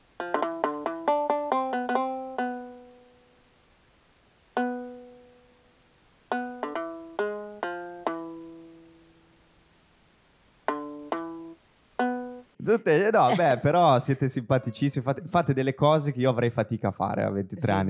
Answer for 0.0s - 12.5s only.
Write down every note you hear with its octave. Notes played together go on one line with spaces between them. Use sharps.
F3
D3
E3
D3
E3
D4
D4
C4
B3
B3
C4
B3
B3
B3
D3
E3
G#3
F3
E3
D3
E3
B3